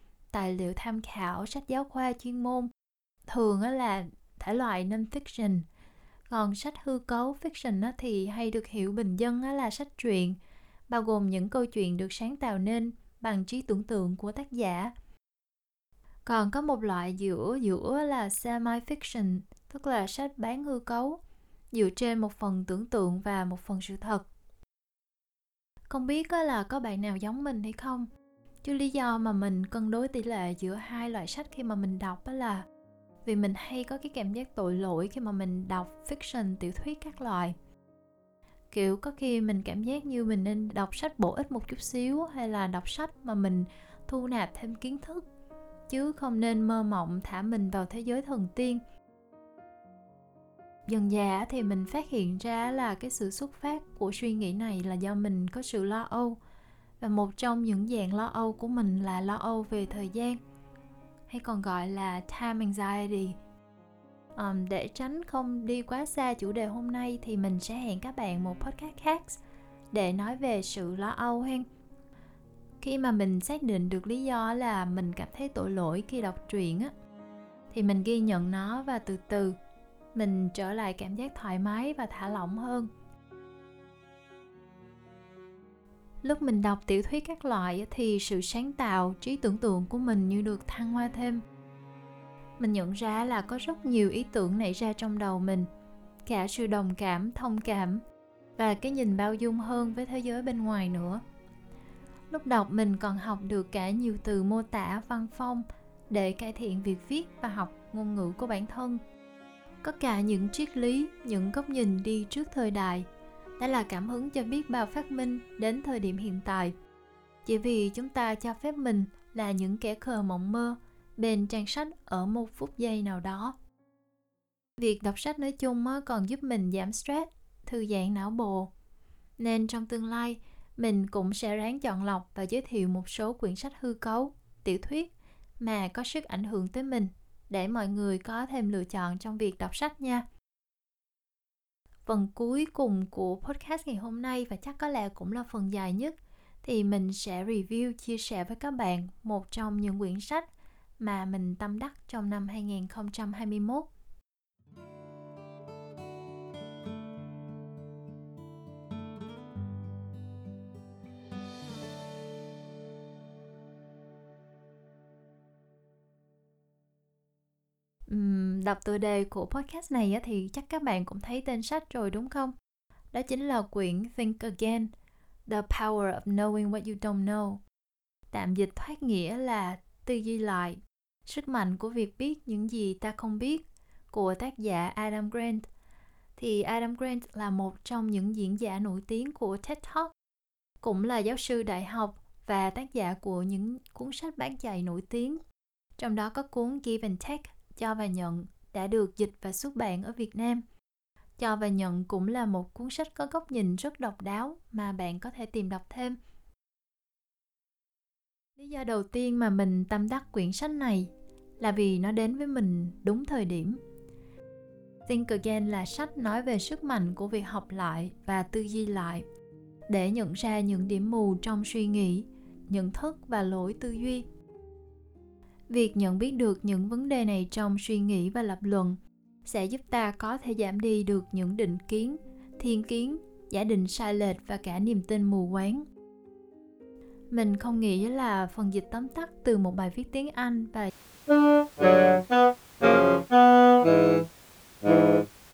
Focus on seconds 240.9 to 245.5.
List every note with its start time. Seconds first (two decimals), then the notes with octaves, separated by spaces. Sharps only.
241.30 D4
241.80 G2 D3 F#3
242.31 B3
242.81 F#2 C#3 F3 A#3
243.32 B3
243.82 G#2 E3
244.84 G#2 E3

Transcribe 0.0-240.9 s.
tài liệu tham khảo, sách giáo khoa chuyên môn thường là thể loại non-fiction. Còn sách hư cấu fiction thì hay được hiểu bình dân là sách truyện, bao gồm những câu chuyện được sáng tạo nên bằng trí tưởng tượng của tác giả còn có một loại giữa giữa là semi fiction tức là sách bán hư cấu, dựa trên một phần tưởng tượng và một phần sự thật. Không biết là có bạn nào giống mình hay không, chứ lý do mà mình cân đối tỷ lệ giữa hai loại sách khi mà mình đọc đó là vì mình hay có cái cảm giác tội lỗi khi mà mình đọc fiction, tiểu thuyết các loại. Kiểu, có khi mình cảm giác như mình nên đọc sách bổ ích một chút xíu hay là đọc sách mà mình thu nạp thêm kiến thức chứ không nên mơ mộng thả mình vào thế giới thần tiên. Dần dà thì mình phát hiện ra là cái sự xuất phát của suy nghĩ này là do mình có sự lo âu. Và một trong những dạng lo âu của mình là lo âu về thời gian hay còn gọi là time anxiety. Um, để tránh không đi quá xa chủ đề hôm nay thì mình sẽ hẹn các bạn một podcast khác để nói về sự lo âu hen khi mà mình xác định được lý do là mình cảm thấy tội lỗi khi đọc truyện á, thì mình ghi nhận nó và từ từ mình trở lại cảm giác thoải mái và thả lỏng hơn. Lúc mình đọc tiểu thuyết các loại thì sự sáng tạo, trí tưởng tượng của mình như được thăng hoa thêm. Mình nhận ra là có rất nhiều ý tưởng nảy ra trong đầu mình, cả sự đồng cảm, thông cảm và cái nhìn bao dung hơn với thế giới bên ngoài nữa lúc đọc mình còn học được cả nhiều từ mô tả văn phong để cải thiện việc viết và học ngôn ngữ của bản thân. Có cả những triết lý, những góc nhìn đi trước thời đại đã là cảm hứng cho biết bao phát minh đến thời điểm hiện tại. Chỉ vì chúng ta cho phép mình là những kẻ khờ mộng mơ bên trang sách ở một phút giây nào đó. Việc đọc sách nói chung còn giúp mình giảm stress, thư giãn não bộ. Nên trong tương lai mình cũng sẽ ráng chọn lọc và giới thiệu một số quyển sách hư cấu, tiểu thuyết mà có sức ảnh hưởng tới mình để mọi người có thêm lựa chọn trong việc đọc sách nha. Phần cuối cùng của podcast ngày hôm nay và chắc có lẽ cũng là phần dài nhất thì mình sẽ review chia sẻ với các bạn một trong những quyển sách mà mình tâm đắc trong năm 2021 um, đọc tựa đề của podcast này thì chắc các bạn cũng thấy tên sách rồi đúng không? Đó chính là quyển Think Again, The Power of Knowing What You Don't Know. Tạm dịch thoát nghĩa là tư duy lại, sức mạnh của việc biết những gì ta không biết của tác giả Adam Grant. Thì Adam Grant là một trong những diễn giả nổi tiếng của TED Talk, cũng là giáo sư đại học và tác giả của những cuốn sách bán chạy nổi tiếng. Trong đó có cuốn Give and Take cho và nhận đã được dịch và xuất bản ở Việt Nam. Cho và nhận cũng là một cuốn sách có góc nhìn rất độc đáo mà bạn có thể tìm đọc thêm. Lý do đầu tiên mà mình tâm đắc quyển sách này là vì nó đến với mình đúng thời điểm. Think Again là sách nói về sức mạnh của việc học lại và tư duy lại để nhận ra những điểm mù trong suy nghĩ, nhận thức và lỗi tư duy. Việc nhận biết được những vấn đề này trong suy nghĩ và lập luận sẽ giúp ta có thể giảm đi được những định kiến, thiên kiến, giả định sai lệch và cả niềm tin mù quáng. Mình không nghĩ là phần dịch tóm tắt từ một bài viết tiếng anh và